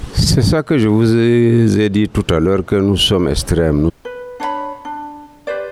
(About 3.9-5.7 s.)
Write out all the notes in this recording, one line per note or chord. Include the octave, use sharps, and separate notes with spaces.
B4
D4 C#5 D5 B5
D4
G4 B4 C5 D5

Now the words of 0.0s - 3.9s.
C'est ça que je vous ai, dit tout à l'heure, que nous sommes extrêmes, nous